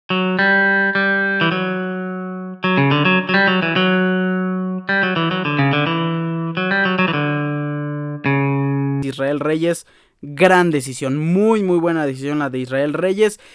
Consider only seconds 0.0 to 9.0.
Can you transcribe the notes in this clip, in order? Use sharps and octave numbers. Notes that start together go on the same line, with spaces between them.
F#3
G3
G3
E3
F#3
F#3
C#3
D3
F#3
F#3
G3
F#3
E3
F#3
G3
F#3
E3
F#3
D3
C#3
D3
E3
F#3
G3
F#3
F#3
E3
D3
C#3